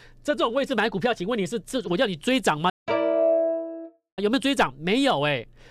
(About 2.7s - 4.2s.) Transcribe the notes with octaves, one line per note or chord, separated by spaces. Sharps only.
E4 A#4 D5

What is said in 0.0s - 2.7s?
在这种位置买股票，请问你是这我叫你追涨吗？